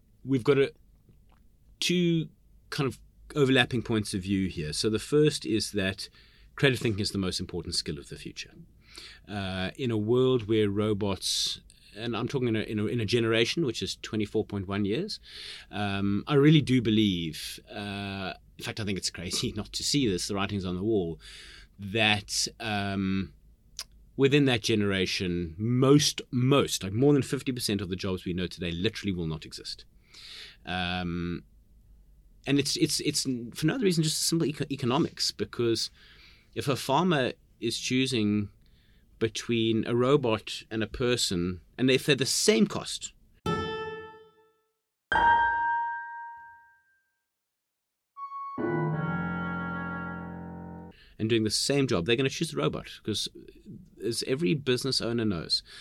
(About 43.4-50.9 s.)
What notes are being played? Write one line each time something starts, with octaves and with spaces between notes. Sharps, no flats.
A4
A#5 G6
C#6
A#2 D#3 A3 B4
F1 C#4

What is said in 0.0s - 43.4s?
we've got a, two kind of overlapping points of view here. So the first is that creative thinking is the most important skill of the future. Uh, in a world where robots and I'm talking in a, in a, in a generation which is 24.1 years. Um, I really do believe, uh, in fact, I think it's crazy not to see this, the writings on the wall, that um, within that generation, most, most, like more than 50% of the jobs we know today literally will not exist. Um, and it's, it's, it's for no other reason, just simple eco- economics, because if a farmer is choosing between a robot and a person, and if they're the same cost